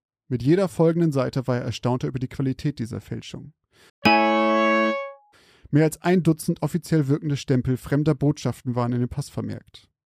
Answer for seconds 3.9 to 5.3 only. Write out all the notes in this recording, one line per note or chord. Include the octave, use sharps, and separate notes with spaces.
A3 E4 C#5 G#5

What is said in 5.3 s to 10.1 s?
Mehr als ein Dutzend offiziell wirkende Stempel fremder Botschaften waren in dem Pass vermerkt.